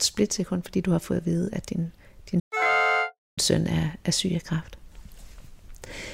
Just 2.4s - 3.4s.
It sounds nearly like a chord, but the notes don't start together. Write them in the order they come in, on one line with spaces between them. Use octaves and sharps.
A4 F#5 C5 F5 D#5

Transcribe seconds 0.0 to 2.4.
splitsekund, fordi du har fået at vide, at din, din